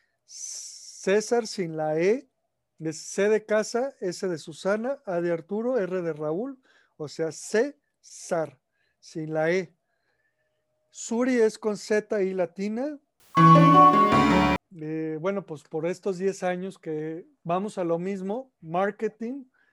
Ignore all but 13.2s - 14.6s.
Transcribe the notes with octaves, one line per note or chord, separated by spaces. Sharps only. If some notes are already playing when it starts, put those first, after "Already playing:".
E3 C#6
D4
F#4 C#6
G#3
D2
F#3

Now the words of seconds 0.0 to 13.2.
César sin la E, de C de casa, S de Susana, A de Arturo, R de Raúl, o sea, César, sin la E. Suri es con Z y latina.